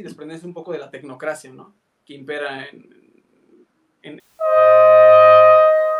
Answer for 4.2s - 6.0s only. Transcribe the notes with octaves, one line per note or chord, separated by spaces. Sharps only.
C5 D#5